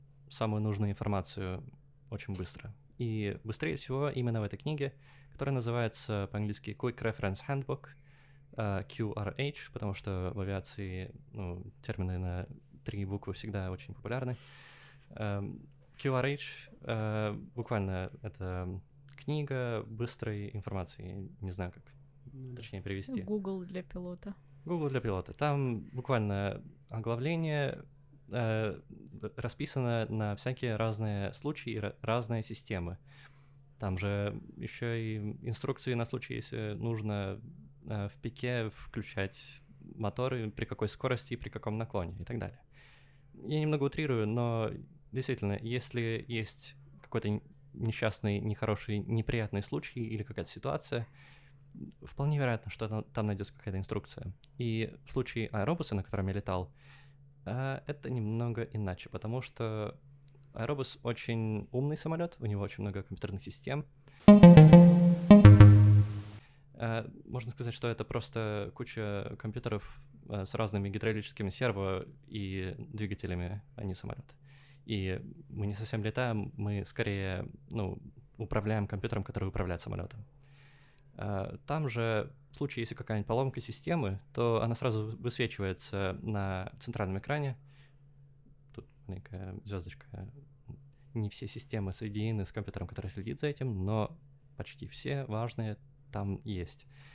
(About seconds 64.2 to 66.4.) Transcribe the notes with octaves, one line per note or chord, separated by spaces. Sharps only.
G#3
F3
D#3
F3
G#3
G#2
G#2